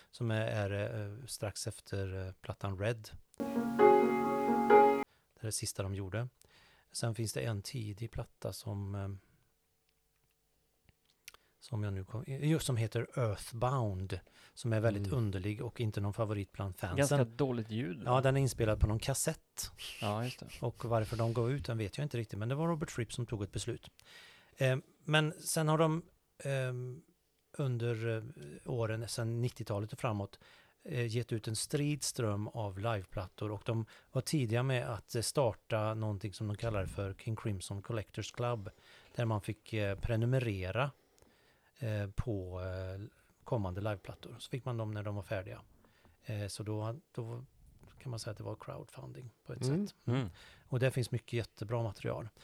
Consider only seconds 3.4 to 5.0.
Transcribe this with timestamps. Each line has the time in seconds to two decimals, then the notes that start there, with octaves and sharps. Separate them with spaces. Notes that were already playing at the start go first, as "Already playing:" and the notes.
Already playing: A#3 C#4
3.56 A#3
3.79 C#4 F#4 G#4
4.02 A#3
4.24 C#4
4.48 A#3
4.70 C#4 G#4 A#4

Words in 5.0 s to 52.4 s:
Det är det sista de gjorde. Sen finns det en tidig platta som um, som jag nu kom, just som heter Earthbound, som är väldigt Mm. underlig och inte någon favorit bland fansen. Ganska dåligt ljud. Ja, den är inspelad på någon kassett. ja just det. Och varför de gav ut den vet jag inte riktigt, men det var Robert Fripp som tog ett beslut. Eh, men sen har de ehm, under eh, åren, sedan 90-talet och framåt, eh, gett ut en stridström av liveplattor och de var tidiga med att eh, starta någonting som de kallar för King Crimson Collectors Club, där man fick eh, prenumerera eh, på eh, kommande liveplattor. Så fick man dem när de var färdiga. Eh, så då, då kan man säga att det var crowdfunding på ett Mm. sätt. Mm. Och där finns mycket jättebra material.